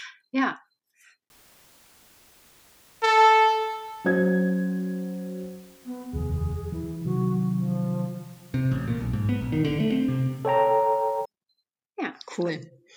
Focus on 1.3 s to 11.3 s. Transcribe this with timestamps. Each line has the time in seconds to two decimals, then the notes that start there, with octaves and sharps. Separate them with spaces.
3.03 A4
4.04 F#3 C#4 F#4 C5 G#6
5.86 B3
6.13 F1 D#2 F3 G#4
6.72 E3 E4
7.05 C3 D#3 F#3 F#4
7.57 F3
8.54 C3
8.72 A1
8.88 A#2
9.01 B1
9.13 G#2
9.29 B3
9.41 A#1
9.52 D#3
9.65 D3
9.80 A3
9.92 C4
10.08 C3
10.45 A4 C#5 G5 A#5